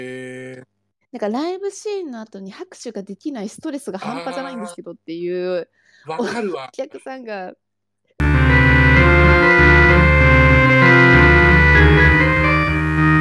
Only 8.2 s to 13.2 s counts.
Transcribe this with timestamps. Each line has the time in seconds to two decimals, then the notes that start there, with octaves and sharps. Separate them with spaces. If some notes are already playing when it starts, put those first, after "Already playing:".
Already playing: D2
8.34 C3
8.49 B4
8.65 D2
8.96 F3 C5
9.28 F3
9.42 B4
9.58 D2
9.89 D2 C5
10.20 C3
10.50 C3
10.70 C5
10.82 F3 B4
11.13 D2
11.43 D2
11.75 D#2 G#4
11.97 B4
12.05 D#2
12.20 C5
12.36 D#2
12.44 D5
12.67 D#2
12.98 D#3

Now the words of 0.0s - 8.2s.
えー、なんかライブシーンの後に拍手ができないストレスが半端じゃないんですけどっていうわかるわお。客さんが、